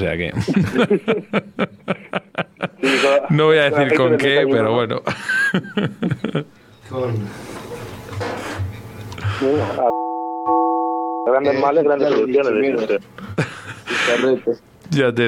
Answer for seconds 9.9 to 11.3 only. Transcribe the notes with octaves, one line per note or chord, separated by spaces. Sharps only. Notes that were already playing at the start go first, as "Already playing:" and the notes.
Already playing: E4 B4 F#5 A5 C#6
E4 B4 F#5 A5 C#6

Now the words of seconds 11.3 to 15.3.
grandes Eh, males, grandes soluciones. Ya te